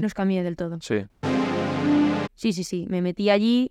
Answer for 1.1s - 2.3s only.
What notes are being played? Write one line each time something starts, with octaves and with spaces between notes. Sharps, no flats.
G2 D3 F3 G#3 C4
D4